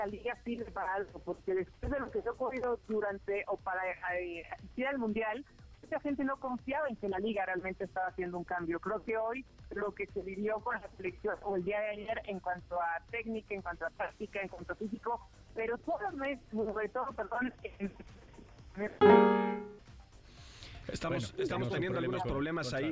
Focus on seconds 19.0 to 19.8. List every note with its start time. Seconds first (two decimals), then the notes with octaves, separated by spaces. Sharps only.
19.01 G#4
19.05 G3
19.09 A#3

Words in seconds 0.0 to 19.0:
la liga sirve para algo, porque después de lo que se ha ocurrido durante o para eh, asistir al mundial, mucha gente no confiaba en que la liga realmente estaba haciendo un cambio. Creo que hoy lo que se vivió con la selección o el día de ayer en cuanto a técnica, en cuanto a táctica, en cuanto a físico, pero sobre, sobre todo, perdón, en-